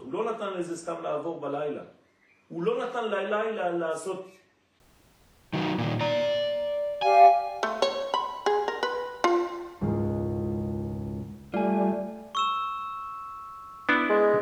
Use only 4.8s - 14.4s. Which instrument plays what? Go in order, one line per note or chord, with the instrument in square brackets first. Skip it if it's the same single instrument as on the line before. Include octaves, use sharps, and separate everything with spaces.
[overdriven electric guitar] D#3 F#3
A#2 D#3
D5 A#5
[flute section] G4 D5 F5 [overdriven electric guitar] G#5
[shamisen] A3
C#5
B5
G#4
A#4
B4
F4
[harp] E1 C#2 G#2 G#3 F4 A#4
[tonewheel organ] G3 [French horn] A3 [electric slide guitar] F4 G#5 [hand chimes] D5
[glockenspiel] C#6 E6 E7
[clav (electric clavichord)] B3 D4 E4
[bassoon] G#3